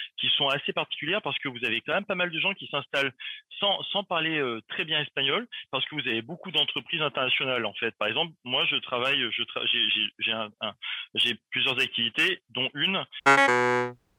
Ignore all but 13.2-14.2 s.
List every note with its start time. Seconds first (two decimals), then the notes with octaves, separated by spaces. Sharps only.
13.26 C#3
13.37 C#4
13.48 B2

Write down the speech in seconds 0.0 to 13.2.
qui sont assez particulières parce que vous avez quand même pas mal de gens qui s'installent sans sans parler euh, très bien espagnol parce que vous avez beaucoup d'entreprises internationales en fait. Par exemple, moi je travaille, je j'ai j'ai un, plusieurs activités dont une,